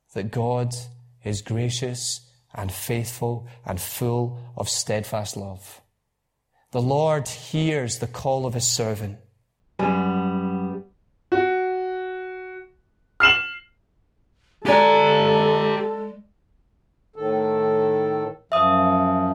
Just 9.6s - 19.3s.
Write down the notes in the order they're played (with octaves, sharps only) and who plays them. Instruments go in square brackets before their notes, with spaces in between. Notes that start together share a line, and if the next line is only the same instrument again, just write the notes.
[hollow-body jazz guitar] F#2 G3 B3 G#5
[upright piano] F#4
F6 C7 E7 F#7
[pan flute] G#3 [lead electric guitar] G4 A#5 [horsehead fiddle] A4 [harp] D5 G#5
[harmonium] A2 D#3 A4
[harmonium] F#2 F3 [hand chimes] E5 D#6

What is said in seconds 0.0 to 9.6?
that God is gracious and faithful and full of steadfast love. The Lord hears the call of his servant.